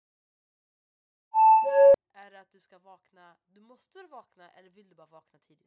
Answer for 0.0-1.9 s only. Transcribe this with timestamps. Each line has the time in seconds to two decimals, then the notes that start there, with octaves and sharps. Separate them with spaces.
1.34 A5
1.64 C#5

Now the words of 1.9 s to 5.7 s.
Är det att du ska vakna, du måste vakna eller vill du bara vakna tidigt?